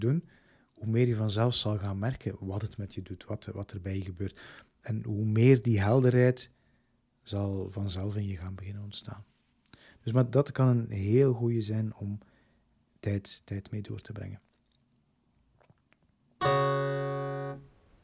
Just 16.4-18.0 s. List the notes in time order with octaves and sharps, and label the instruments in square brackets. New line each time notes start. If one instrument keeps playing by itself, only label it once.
[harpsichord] C#3 F#4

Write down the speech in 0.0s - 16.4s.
doen, hoe meer je vanzelf zal gaan merken wat het met je doet, wat, wat er bij je gebeurt. En hoe meer die helderheid zal vanzelf in je gaan beginnen ontstaan. Dus maar dat kan een heel goede zijn om tijd, tijd mee door te brengen.